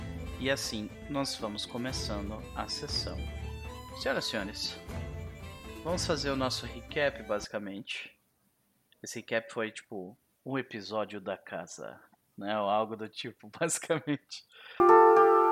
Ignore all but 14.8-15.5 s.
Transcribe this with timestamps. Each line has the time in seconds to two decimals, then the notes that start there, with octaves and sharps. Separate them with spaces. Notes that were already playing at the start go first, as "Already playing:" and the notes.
Already playing: F4 G4
14.89 A4
15.16 G4